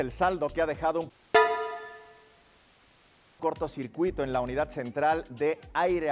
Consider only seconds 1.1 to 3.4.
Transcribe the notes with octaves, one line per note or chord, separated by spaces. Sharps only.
A4 F5 B5 D#6 A6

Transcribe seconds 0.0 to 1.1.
el saldo que ha dejado un